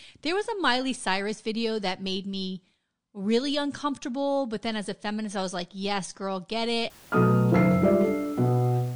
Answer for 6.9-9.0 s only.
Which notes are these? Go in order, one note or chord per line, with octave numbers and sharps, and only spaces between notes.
B2 F#3 A3 D#6 F6
F#1 D#3 E6 C7
G3 G#3 F4 G4 D5 E5
D4 A4
B2 B3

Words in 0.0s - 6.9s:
There was a Miley Cyrus video that made me really uncomfortable, but then as a feminist, I was like, yes, girl, get it.